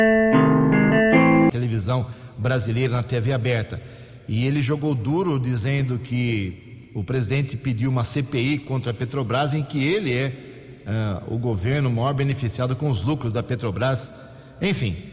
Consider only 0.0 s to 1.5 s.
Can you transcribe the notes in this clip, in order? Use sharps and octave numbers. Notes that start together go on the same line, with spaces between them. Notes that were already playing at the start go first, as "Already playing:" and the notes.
Already playing: A3
C3 D#3
G#3
A3
A2 E3 C4